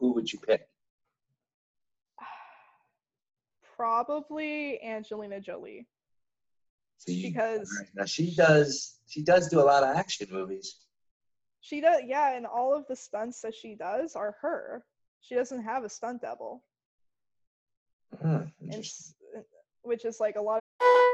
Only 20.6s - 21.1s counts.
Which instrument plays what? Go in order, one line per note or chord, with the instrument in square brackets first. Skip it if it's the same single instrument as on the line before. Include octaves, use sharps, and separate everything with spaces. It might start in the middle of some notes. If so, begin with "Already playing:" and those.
[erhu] B4